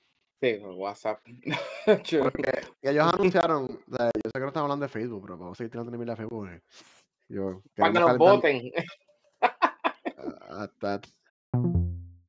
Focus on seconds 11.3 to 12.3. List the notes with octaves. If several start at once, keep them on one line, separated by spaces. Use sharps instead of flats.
B2
F3
F2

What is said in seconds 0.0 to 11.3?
Sí, por WhatsApp. Porque ellos anunciaron, o sea, yo sé que no estamos hablando de Facebook, pero vamos a seguir tirando mil a Facebook. porque Yo, Para que nos voten. hasta,